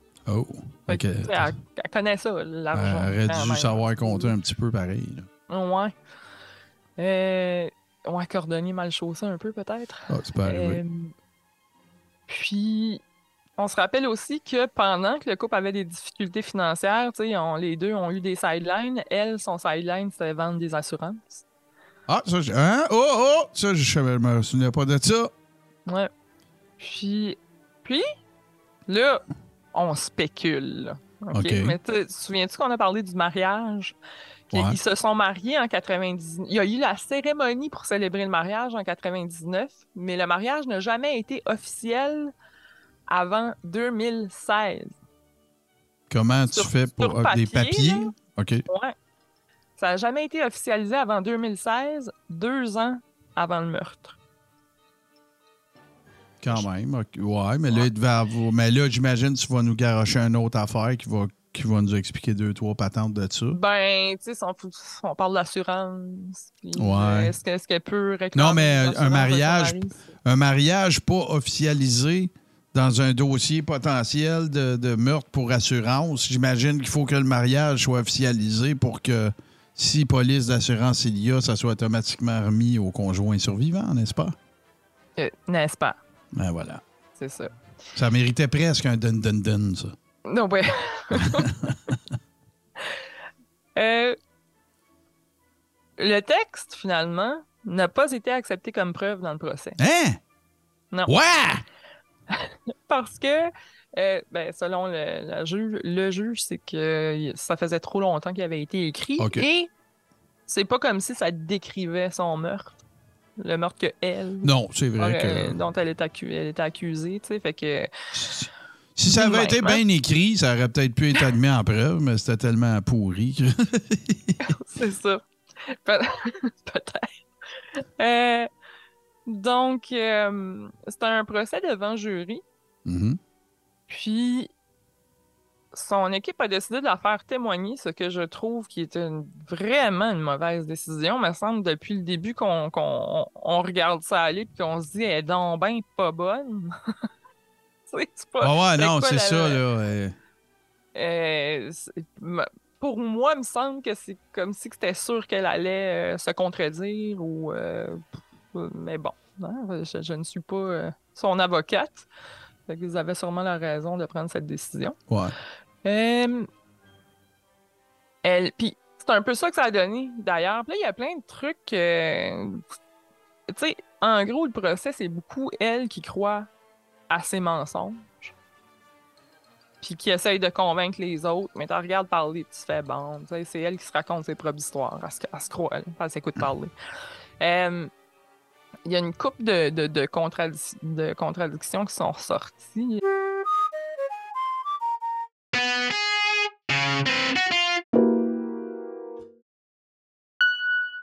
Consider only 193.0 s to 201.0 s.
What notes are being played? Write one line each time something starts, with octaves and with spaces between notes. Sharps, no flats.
G4
D#6
D#5
C#5
G#5
C6
D6
A#5
A#5
B3 B4
G#4
C#3
C4 B4
F#4
F4
A#3 E4 F#4 G4 A#4 B4
F#6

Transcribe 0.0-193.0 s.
Oh. Fait Ok. elle, elle connaît ça, Elle l'argent. aurait quand dû savoir compter un petit peu pareil. là. Ouais. Ouais, cordonnier mal chaussé un peu, peut-être. Ah, c'est pas puis, on se rappelle aussi que pendant que le couple avait des difficultés financières, on- les deux ont eu des sidelines. Elle, son sideline, c'était vendre des assurances. Ah, ça, je- hein? Oh, oh! Ça, je me souvenais pas de ça. Ouais. Puis, puis, là, on spécule. là. OK? OK. Mais tu te souviens-tu qu'on a parlé du mariage? Ouais. Ils se sont mariés en 99. Il y a eu la cérémonie pour célébrer le mariage en 99, mais le mariage n'a jamais été officiel avant 2016. Comment tu Sur- fais pour des papier, papiers? OK. Ouais. Ça n'a jamais été officialisé avant 2016, deux ans avant le meurtre. Quand même. ok. Ouais, mais là, il devait avoir- mais là, j'imagine que tu vas nous garocher une autre affaire qui va, qui va nous expliquer deux, trois patentes de ça. Ben, tu sais, on, on parle d'assurance. Ouais. euh, Est-ce que- est-ce qu'elle peut réclamer Non, mais, un mariage- mari? Un mariage pas officialisé dans un dossier potentiel de, de meurtre pour assurance, j'imagine qu'il faut que le mariage soit officialisé pour que si police d'assurance il y a, ça soit automatiquement remis au conjoint survivant, n'est-ce pas? Euh, N'est-ce pas? Ben voilà. C'est ça. Ça méritait presque un dun dun dun, ça. Non, ouais. Euh, le texte, finalement, n'a pas été accepté comme preuve dans le procès. Hein? Non. Ouais! Parce que, euh, ben, selon le, la juge, le juge, c'est que ça faisait trop longtemps qu'il avait été écrit. Et c'est pas comme si ça décrivait son meurtre. Le meurtre que elle, Non, c'est vrai aurait- que. dont elle est, accu- elle était accusée, tu sais. Fait que, Si ça avait été hein? bien écrit, ça aurait peut-être pu être admis en preuve, mais c'était tellement pourri que. c'est ça. Pe- Peut-être. Euh, donc, euh, c'était un procès devant jury. Mhm. Puis, son équipe a décidé de la faire témoigner, ce que je trouve qui est une- vraiment une mauvaise décision. me semble depuis le début qu'on on regarde ça aller puis qu'on se dit, elle est donc ben pas bonne. C'est pas- Ah ouais, non, c'est ça, là. euh, Euh, pour moi, il me semble que c'est comme si c'était sûr qu'elle allait euh, se contredire ou. euh, mais bon, hein, je, je ne suis pas euh, son avocate. Fait que vous avez sûrement la raison de prendre cette décision. Ouais. Euh, elle, puis c'est un peu ça que ça a donné d'ailleurs. Puis là, il y a plein de trucs. euh, tu sais, en gros, le procès, c'est beaucoup elle qui croit à ses mensonges. Puis qui essaye de convaincre les autres. Mais tu regardes parler, tu fais bon. C'est elle qui se raconte ses propres histoires. Elle se, elle se croit, elle, elle s'écoute parler. Euh, il y a une couple de, de, de, contradi- de contradictions qui sont ressorties.